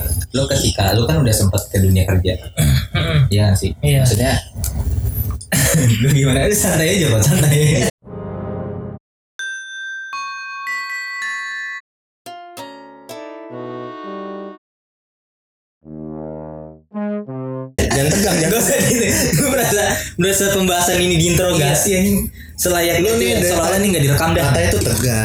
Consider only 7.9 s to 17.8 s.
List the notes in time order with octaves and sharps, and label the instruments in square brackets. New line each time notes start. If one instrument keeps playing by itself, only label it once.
[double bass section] G1 C2 F2 C3 G#3
[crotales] G6
C#6
B6
B6
A6
[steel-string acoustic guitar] F4
D2 C#4 A#5
[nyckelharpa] D#4 D5 [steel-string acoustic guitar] E4 A4
[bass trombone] B2 [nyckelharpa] D#4 F#4
[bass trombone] G3
[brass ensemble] D#2
G#3
C3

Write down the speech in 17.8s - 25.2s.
Jangan tegang Gak jangan usah gini Gue merasa Merasa pembahasan ini diinterogasi Iya. anjing. Selayak Lu nih nih Seolah-olah ini gak direkam dah. Katanya tuh tegang.